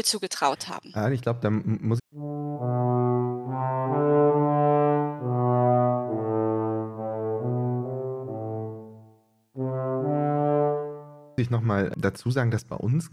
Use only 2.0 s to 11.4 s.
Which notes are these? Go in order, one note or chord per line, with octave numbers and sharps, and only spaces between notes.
D3
B2
C3
D3
D3
B2
A2
A2
B2
C3
A2
C3
D3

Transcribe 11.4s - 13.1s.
ich nochmal dazu sagen, dass bei uns